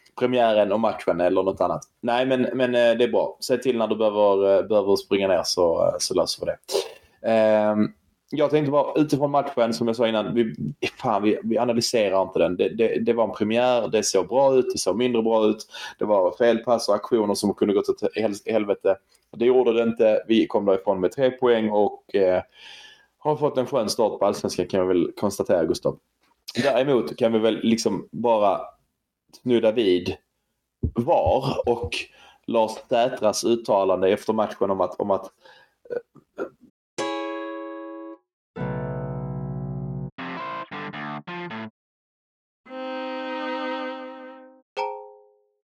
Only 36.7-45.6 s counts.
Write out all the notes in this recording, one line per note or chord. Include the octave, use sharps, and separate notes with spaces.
E4 G#4 C#5
B1 C#3 A3 B3 A4
F2 C3
E4 C5
G2 D3
D2
F3
A2
C4 D#4
G#4 C5 G5 A5 A#5 D7